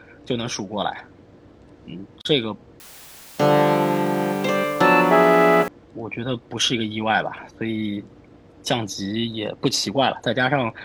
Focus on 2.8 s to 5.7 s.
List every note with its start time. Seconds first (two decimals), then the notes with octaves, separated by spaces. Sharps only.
3.39 D3 F3 G3
4.44 C5 D5
4.80 F3 F#3 B3 D4 A5 E6
5.11 G#4 E5